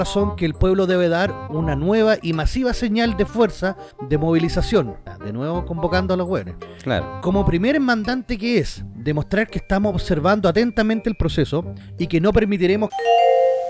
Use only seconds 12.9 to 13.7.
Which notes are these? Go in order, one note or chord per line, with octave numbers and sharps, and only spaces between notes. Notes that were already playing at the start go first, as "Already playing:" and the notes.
G5
A#4
F5
F#5
C5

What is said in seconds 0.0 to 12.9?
razón que el pueblo debe dar una nueva y masiva señal de fuerza de movilización. De nuevo convocando a los hueones. Claro. Como primer mandante que es, demostrar que estamos observando atentamente el proceso y que no permitiremos